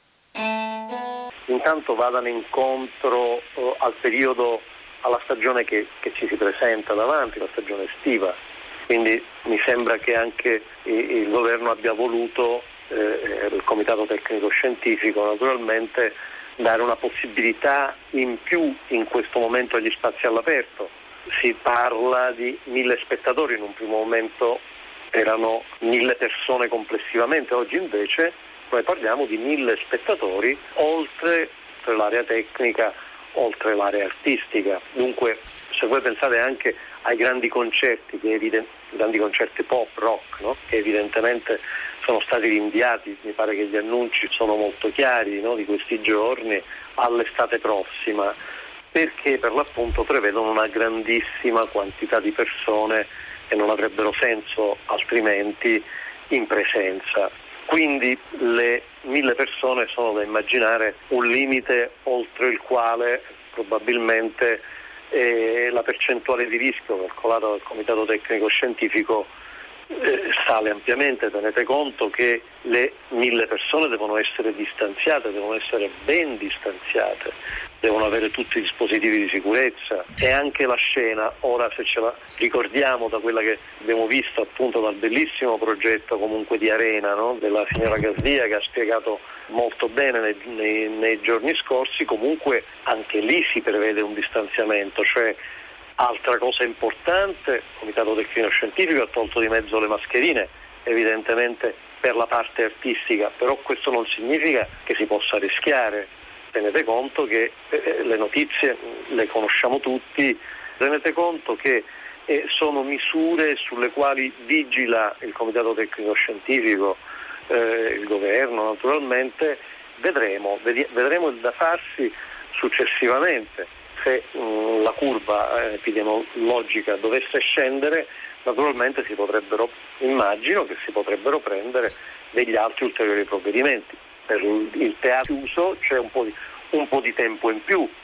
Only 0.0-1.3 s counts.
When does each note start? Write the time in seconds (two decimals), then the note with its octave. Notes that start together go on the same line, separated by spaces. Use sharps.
0.35 A3
0.88 B3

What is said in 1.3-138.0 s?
intanto vadano incontro uh, al periodo, alla stagione che, che, ci si presenta davanti, la stagione estiva. Quindi mi sembra che anche il governo abbia voluto, eh, il Comitato Tecnico Scientifico naturalmente, dare una possibilità in più in questo momento agli spazi all'aperto. Si parla di mille spettatori, in un primo momento erano mille persone complessivamente, oggi invece noi parliamo di mille spettatori oltre l'area tecnica, oltre l'area artistica. Dunque se voi pensate anche ai grandi concerti, evident- grandi concerti pop, rock, no? che evidentemente sono stati rinviati, mi pare che gli annunci sono molto chiari no? di questi giorni, all'estate prossima, perché per l'appunto prevedono una grandissima quantità di persone e non avrebbero senso altrimenti in presenza. Quindi le mille persone sono da immaginare un limite oltre il quale probabilmente eh, la percentuale di rischio calcolata dal Comitato Tecnico Scientifico eh, sale ampiamente, tenete conto che le mille persone devono essere distanziate, devono essere ben distanziate, devono avere tutti i dispositivi di sicurezza e anche la scena, ora se ce la ricordiamo da quella che abbiamo visto appunto dal bellissimo progetto comunque di Arena no? della signora Gasdia che ha spiegato molto bene nei, nei, nei giorni scorsi, comunque anche lì si prevede un distanziamento, cioè Altra cosa importante, il Comitato Tecnico Scientifico ha tolto di mezzo le mascherine, evidentemente per la parte artistica, però questo non significa che si possa rischiare. Tenete conto che eh, le notizie le conosciamo tutti, tenete conto che eh, sono misure sulle quali vigila il Comitato Tecnico Scientifico, eh, il governo naturalmente, vedremo, vedremo il da farsi successivamente se mh, mm, la curva eh, epidemiologica dovesse scendere, naturalmente si potrebbero, immagino che si potrebbero prendere degli altri ulteriori provvedimenti. Per il teatro chiuso c'è un po, di, un po' di tempo in più,